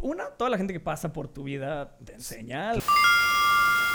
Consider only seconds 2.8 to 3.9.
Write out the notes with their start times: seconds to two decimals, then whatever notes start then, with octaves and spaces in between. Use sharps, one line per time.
2.88 D6
2.96 C7
3.04 F6